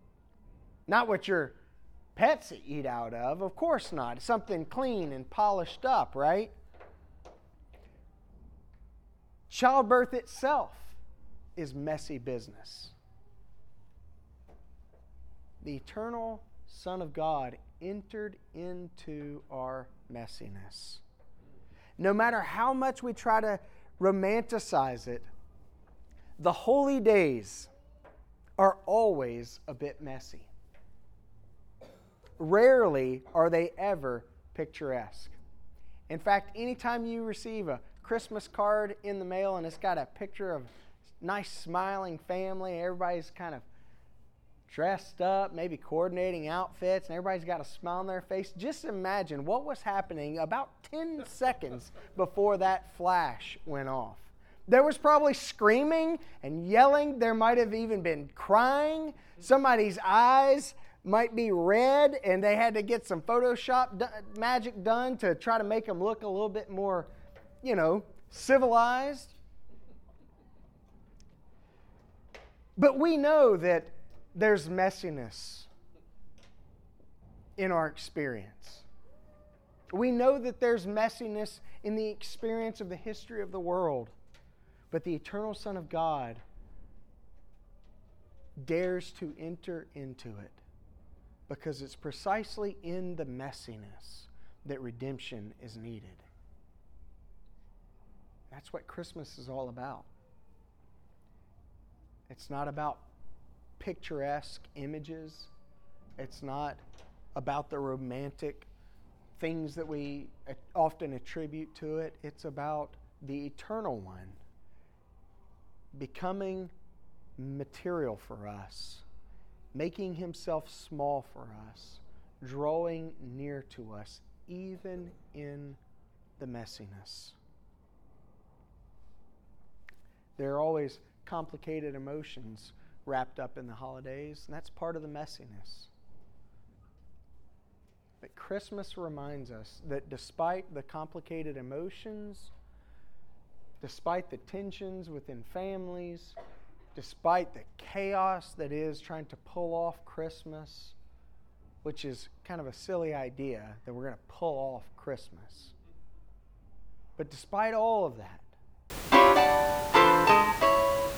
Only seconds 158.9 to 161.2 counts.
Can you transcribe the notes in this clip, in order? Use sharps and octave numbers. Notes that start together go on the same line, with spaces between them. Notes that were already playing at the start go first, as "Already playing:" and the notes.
C4 D4 E4 F4 G4 C#5
D5 F#5 A5
E3 D4 F4 A4 B4 C5
G#3 A5
E4 C#5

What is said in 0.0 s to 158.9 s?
Not what your pets eat out of, of course not. Something clean and polished up, right? Childbirth itself is messy business. The eternal Son of God entered into our messiness. No matter how much we try to romanticize it, the holy days are always a bit messy. Rarely are they ever picturesque. In fact, anytime you receive a Christmas card in the mail and it's got a picture of nice smiling family, everybody's kind of dressed up, maybe coordinating outfits, and everybody's got a smile on their face. Just imagine what was happening about 10 seconds before that flash went off. There was probably screaming and yelling. There might have even been crying. Somebody's eyes might be red, and they had to get some Photoshop magic done to try to make them look a little bit more, you know, civilized. But we know that there's messiness in our experience. We know that there's messiness in the experience of the history of the world. But the eternal Son of God dares to enter into it because it's precisely in the messiness that redemption is needed. That's what Christmas is all about. It's not about picturesque images, it's not about the romantic things that we often attribute to it. It's about the eternal one becoming material for us, making himself small for us, drawing near to us, even in the messiness. There are always complicated emotions wrapped up in the holidays, and that's part of the messiness. But Christmas reminds us that despite the complicated emotions, despite the tensions within families, despite the chaos that is trying to pull off Christmas, which is kind of a silly idea that we're going to pull off Christmas. But despite all of that,